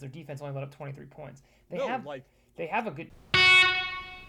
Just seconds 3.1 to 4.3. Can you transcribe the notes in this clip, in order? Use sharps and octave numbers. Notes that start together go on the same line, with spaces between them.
F#4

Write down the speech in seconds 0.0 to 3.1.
Their defense only let up twenty three points. They No, have like- they have a good.